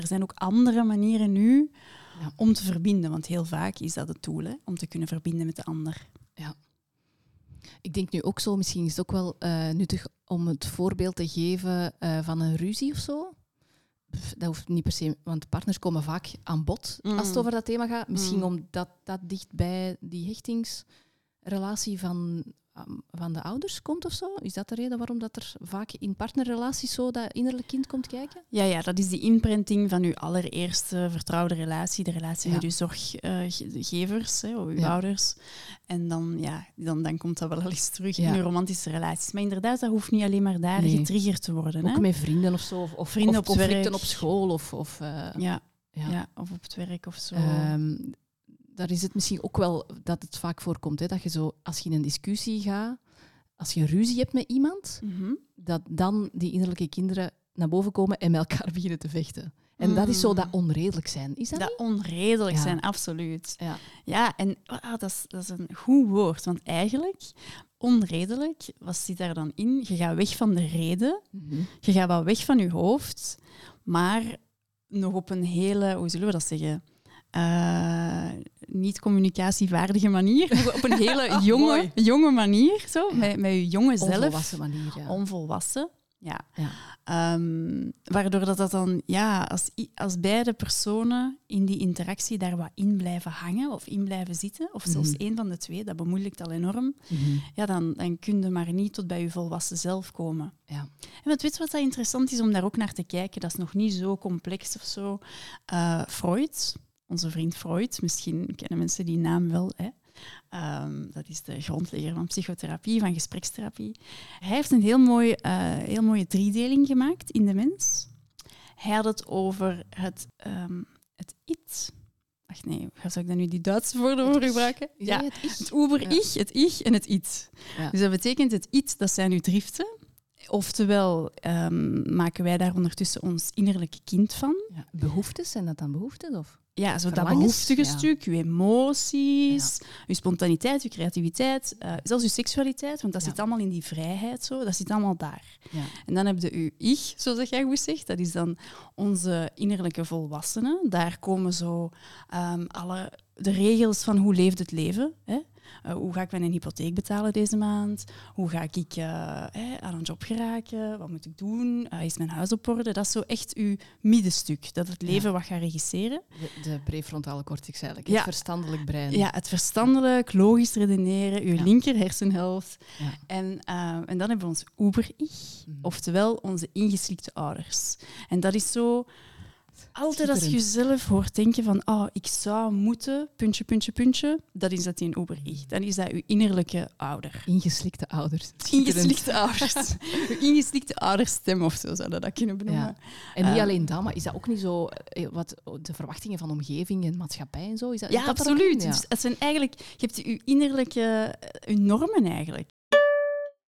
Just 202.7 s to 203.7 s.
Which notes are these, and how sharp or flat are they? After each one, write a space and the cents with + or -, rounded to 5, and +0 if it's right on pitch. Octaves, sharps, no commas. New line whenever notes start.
D5 -20